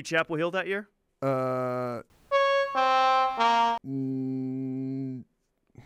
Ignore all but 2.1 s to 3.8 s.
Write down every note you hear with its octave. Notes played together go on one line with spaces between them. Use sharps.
C#5
C4
A#3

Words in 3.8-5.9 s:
mm,